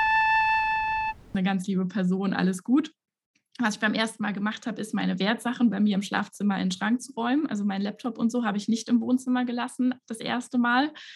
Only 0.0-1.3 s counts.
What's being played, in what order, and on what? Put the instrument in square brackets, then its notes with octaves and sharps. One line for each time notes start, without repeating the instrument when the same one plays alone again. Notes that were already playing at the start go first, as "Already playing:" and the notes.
Already playing: [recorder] A5